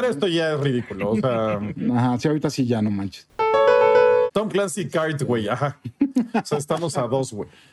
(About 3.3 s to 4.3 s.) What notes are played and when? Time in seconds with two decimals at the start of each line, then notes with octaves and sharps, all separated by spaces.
3.39 A4
3.54 C#5
3.67 B4
3.81 A4
3.95 B4